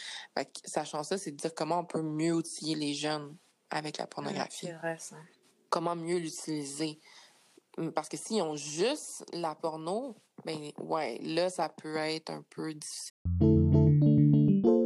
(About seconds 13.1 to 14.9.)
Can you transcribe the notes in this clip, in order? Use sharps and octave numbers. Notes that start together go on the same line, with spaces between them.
F2
D3 A3 E4 A4
F2
D3 A3 E4 A4
D3
A3 D4
D3
A3 D4
G3
A#3 F4 A4 C5